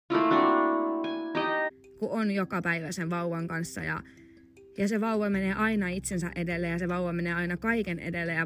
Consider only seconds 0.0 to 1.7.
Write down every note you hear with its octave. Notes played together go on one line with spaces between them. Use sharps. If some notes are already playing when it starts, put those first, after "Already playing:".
A3 A#3 E4 F4
C4 D4 F#4
G#5
D#4 G4 D#5